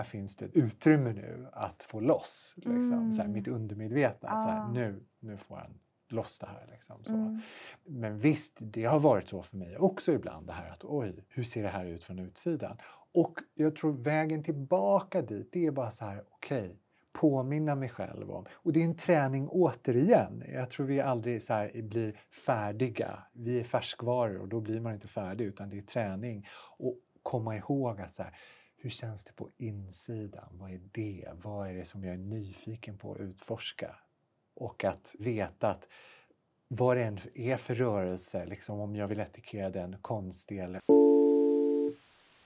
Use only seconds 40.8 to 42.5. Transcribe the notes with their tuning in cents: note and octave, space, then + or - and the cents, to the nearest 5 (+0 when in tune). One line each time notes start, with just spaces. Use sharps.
D4 -45 F4 -25 A4 +0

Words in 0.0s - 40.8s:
finns det utrymme nu att få loss. Liksom. Mm. Så här, mitt undermedvetna, ah. så här, ah. nu, nu får han loss det här. Liksom, så. Mm. Men visst, det har varit så för mig också ibland det här att oj, hur ser det här ut från utsidan? Och jag tror vägen tillbaka dit, det är bara så här, okej, okay, påminna mig själv om. Och det är en träning återigen. Jag tror vi aldrig så här, blir färdiga. Vi är färskvaror och då blir man inte färdig utan det är träning. Och komma ihåg att så här, hur känns det på insidan? Vad är det? Vad är det som jag är nyfiken på att utforska? Och att veta att vad det än är för rörelse, liksom om jag vill etikera den konstig eller